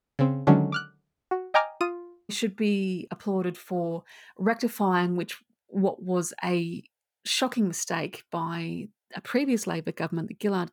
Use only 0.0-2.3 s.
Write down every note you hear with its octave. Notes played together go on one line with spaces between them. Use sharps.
C#3 C4
D3 D#3 F#3 G#3 C#4 D4
D6 F6 F#6
F#4
D#5 G5 G#5 A#5 D6 F6
F4 D#6 D#7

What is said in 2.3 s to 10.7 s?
should be applauded for rectifying which what was a shocking mistake by a previous Labor government, the Gillard